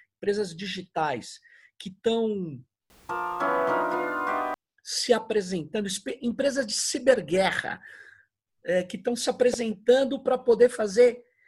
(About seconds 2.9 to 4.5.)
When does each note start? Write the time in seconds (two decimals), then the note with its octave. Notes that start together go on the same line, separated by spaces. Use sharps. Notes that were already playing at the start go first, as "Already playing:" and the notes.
3.09 F3 A#4 A5 D6
3.40 E3 F#3 B3 C#4
3.67 F3 D4 D#4 A#4
3.90 B3 F4 B4
4.27 F#4 G4 D#5 E5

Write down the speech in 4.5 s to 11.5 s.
se apresentando, empresas de ciberguerra, é, que estão se apresentando para poder fazer